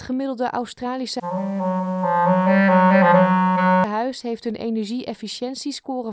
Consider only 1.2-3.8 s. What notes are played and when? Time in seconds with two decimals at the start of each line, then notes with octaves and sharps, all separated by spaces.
1.23 F3
1.30 F#3
1.38 G3
1.60 F#3
1.81 F#3
2.03 F3
2.26 F#3
2.47 G3
2.69 F#3
2.91 G3
3.02 F3
3.13 F#3
3.57 F#3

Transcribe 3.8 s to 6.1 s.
huis heeft een energie-efficiëntiescore